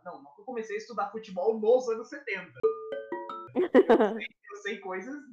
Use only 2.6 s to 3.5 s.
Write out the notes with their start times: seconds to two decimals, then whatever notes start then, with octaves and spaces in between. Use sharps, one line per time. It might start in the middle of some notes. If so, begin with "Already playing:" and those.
2.63 A4
2.92 C#5
3.12 F4
3.29 E6